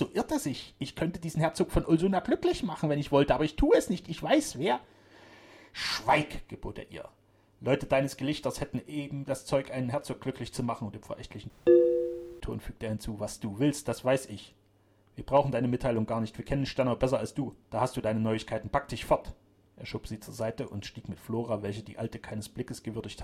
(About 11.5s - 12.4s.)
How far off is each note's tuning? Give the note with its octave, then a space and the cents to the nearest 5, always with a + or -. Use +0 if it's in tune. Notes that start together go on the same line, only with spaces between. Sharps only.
F4 +0 B4 +0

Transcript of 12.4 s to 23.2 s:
Ton fügte er hinzu, was du willst, das weiß ich. Wir brauchen deine Mitteilung gar nicht. Wir kennen Sternau besser als du. Da hast du deine Neuigkeiten. Pack dich fort. Er schob sie zur Seite und stieg mit Flora, welche die Alte keines Blickes gewürdigt